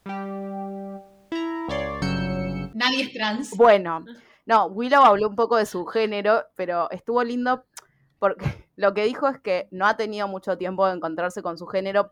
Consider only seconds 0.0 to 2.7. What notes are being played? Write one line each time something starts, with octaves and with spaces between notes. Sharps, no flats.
G3 G4
E4 A#5
C#2 C#5 D5 C6
G1 C#3 F#3 E6 G6 C#7